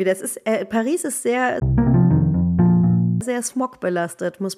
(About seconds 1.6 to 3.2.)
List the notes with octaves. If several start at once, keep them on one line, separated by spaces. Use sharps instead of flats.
C2
A#3
C3
F3
F2 D#3
F2
A#2 F3
A#2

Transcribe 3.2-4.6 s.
sehr smogbelastet, muss